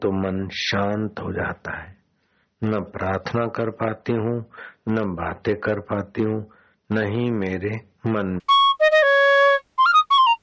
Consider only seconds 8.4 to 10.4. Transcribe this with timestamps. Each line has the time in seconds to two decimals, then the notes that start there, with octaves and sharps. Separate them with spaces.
8.49 C#6
8.80 D#5
8.92 D#5
9.03 C#5
9.78 C6
9.86 F6
9.94 D#6
10.11 C#6
10.18 C6
10.27 A#5